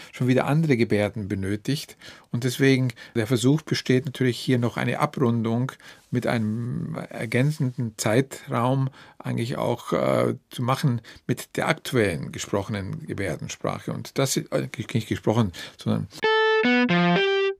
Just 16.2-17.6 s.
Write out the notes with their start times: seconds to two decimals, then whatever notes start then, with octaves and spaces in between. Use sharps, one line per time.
16.24 A4
16.65 B3
16.90 F3
17.16 G4